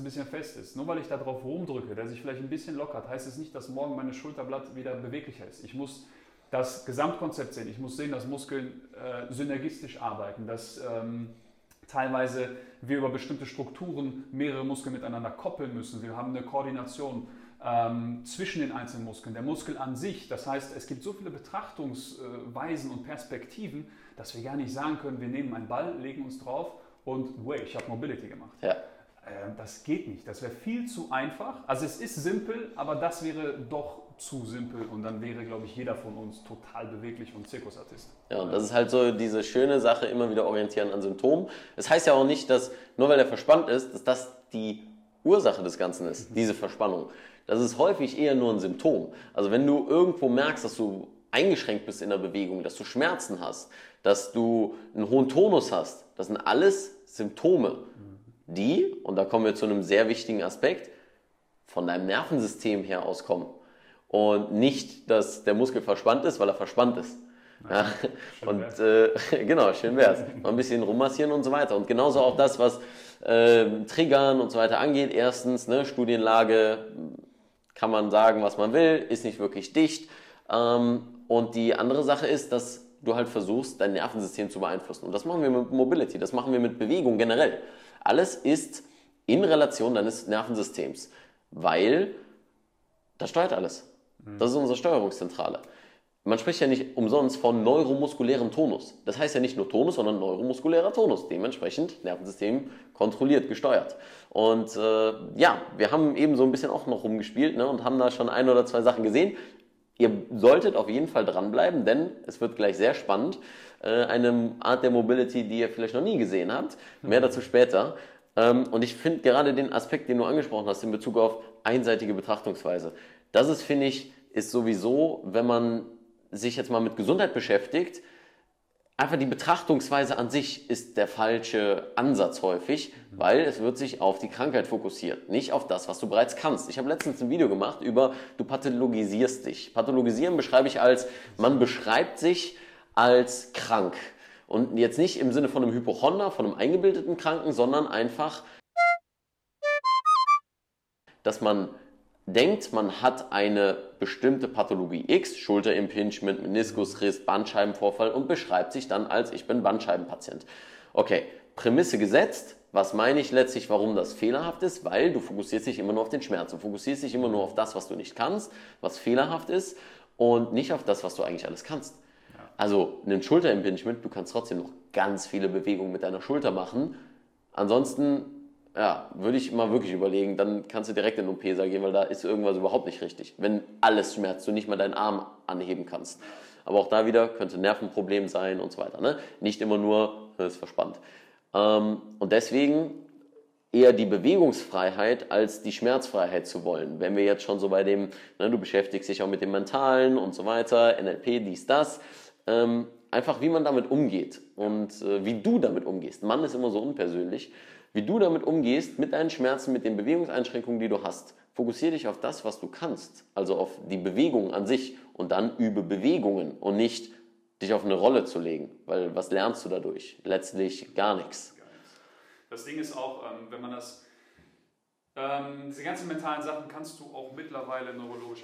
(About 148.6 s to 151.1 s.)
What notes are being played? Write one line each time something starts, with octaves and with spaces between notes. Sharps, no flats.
F5
D5
C6
D#6
C6
D6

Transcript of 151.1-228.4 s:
dass man denkt, man hat eine bestimmte Pathologie X, Schulterimpingement, Meniskusriss, Bandscheibenvorfall und beschreibt sich dann als ich bin Bandscheibenpatient. Okay, Prämisse gesetzt. Was meine ich letztlich, warum das fehlerhaft ist? Weil du fokussierst dich immer nur auf den Schmerz. Du fokussierst dich immer nur auf das, was du nicht kannst, was fehlerhaft ist und nicht auf das, was du eigentlich alles kannst. Also ein Schulterimpingement, du kannst trotzdem noch ganz viele Bewegungen mit deiner Schulter machen. Ansonsten ja, würde ich mal wirklich überlegen, dann kannst du direkt in den OP-Saal gehen, weil da ist irgendwas überhaupt nicht richtig. Wenn alles schmerzt, du nicht mal deinen Arm anheben kannst. Aber auch da wieder könnte ein Nervenproblem sein und so weiter. Ne? Nicht immer nur, es ist verspannt. Ähm, und deswegen eher die Bewegungsfreiheit als die Schmerzfreiheit zu wollen. Wenn wir jetzt schon so bei dem, ne, du beschäftigst dich auch mit dem Mentalen und so weiter, NLP, dies, das, ähm, einfach wie man damit umgeht und äh, wie du damit umgehst. Mann ist immer so unpersönlich. Wie du damit umgehst, mit deinen Schmerzen, mit den Bewegungseinschränkungen, die du hast. Fokussiere dich auf das, was du kannst, also auf die Bewegung an sich und dann übe Bewegungen und nicht dich auf eine Rolle zu legen, weil was lernst du dadurch? Letztlich gar nichts. Das Ding ist auch, ähm, wenn man das, ähm, diese ganzen mentalen Sachen kannst du auch mittlerweile neurologisch